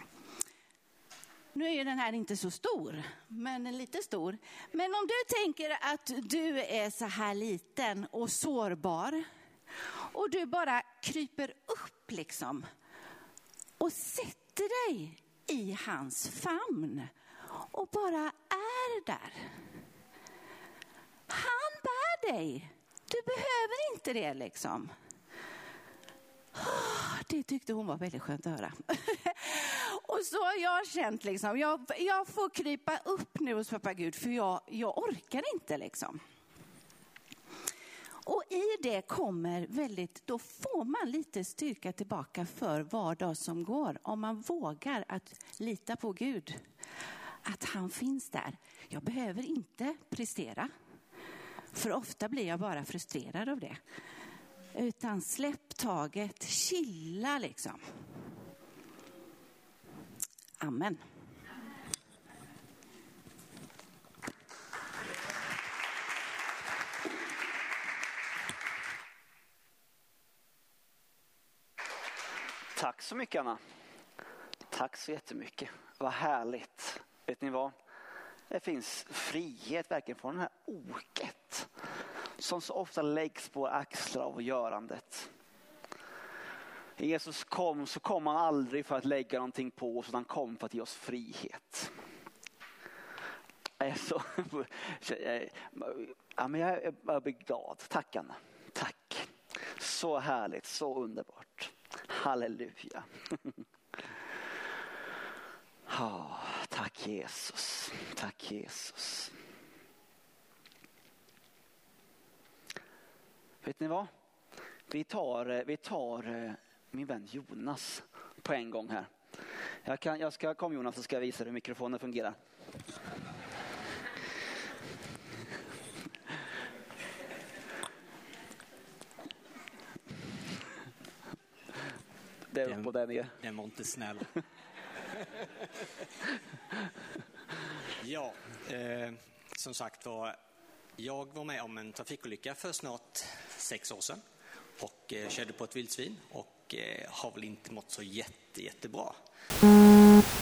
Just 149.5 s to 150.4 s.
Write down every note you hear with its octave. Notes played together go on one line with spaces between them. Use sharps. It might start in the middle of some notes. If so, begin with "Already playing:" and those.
G#3